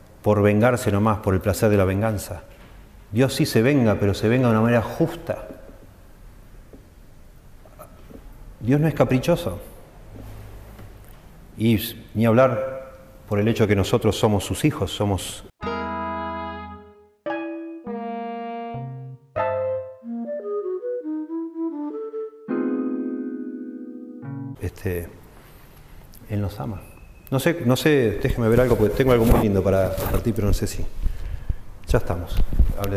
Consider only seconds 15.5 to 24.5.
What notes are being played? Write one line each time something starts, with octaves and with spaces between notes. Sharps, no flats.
E2 G3 G#3 B3 E4 G#4 A#4
E4 D5 G#5
G#3 A#3
C3
G2 C5 D#5 E5 A5
A#3
D5
G#4
F#4
B4
D#4
E4
E4
D4
A4
A4
A3 B3 C4 D#4 F4 G#4
A#2 C#3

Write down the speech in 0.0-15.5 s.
por vengarse nomás, por el placer de la venganza. Dios sí se venga, pero se venga de una manera justa. Dios no es caprichoso. Y ni hablar por el hecho de que nosotros somos sus hijos, somos,